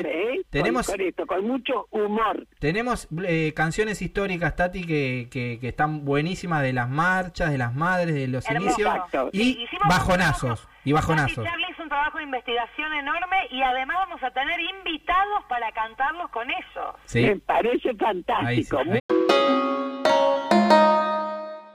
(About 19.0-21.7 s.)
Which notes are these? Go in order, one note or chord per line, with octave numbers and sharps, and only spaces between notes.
E4 F#4 B4
C#4 G#4
C4
C#4 D#5 A#5
G#3 F4
D#4